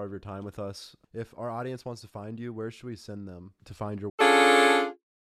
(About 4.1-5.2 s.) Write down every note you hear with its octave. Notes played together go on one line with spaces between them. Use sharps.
C#4 D4 F4 G#4 A4